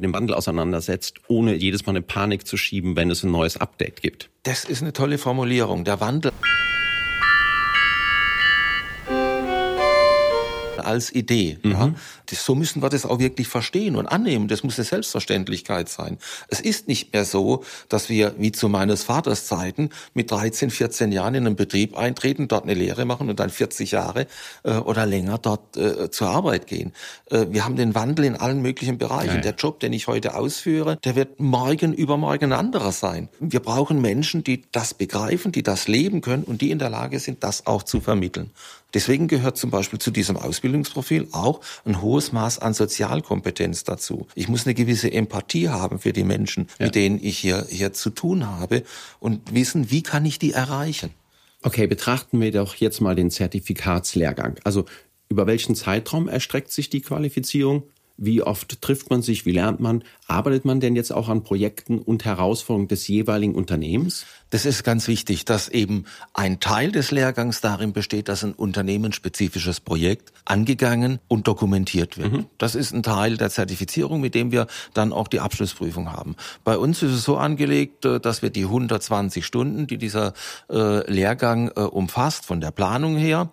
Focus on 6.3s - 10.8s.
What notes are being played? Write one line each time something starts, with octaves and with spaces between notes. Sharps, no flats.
F6 G#6 B6 D7 F7
D6 E6 F6 A6 B6
E6 G#6 B6 C#7 F7 F#7
A6 B6 F#7
C4 G4
F#4
D5 C6
A#4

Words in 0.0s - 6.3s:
dem Wandel auseinandersetzt, ohne jedes Mal eine Panik zu schieben, wenn es ein neues Update gibt. Das ist eine tolle Formulierung. Der Wandel